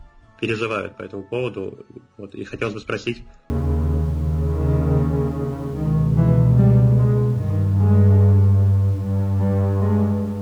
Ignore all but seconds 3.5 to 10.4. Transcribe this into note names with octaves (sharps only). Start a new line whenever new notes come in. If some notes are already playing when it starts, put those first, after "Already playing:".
Already playing: D#2 C#3
D#2 C#3
D#3
C#2 B2 D#3
E3
G3
G#3
G2 D#3
G#3
G2
G3
G#3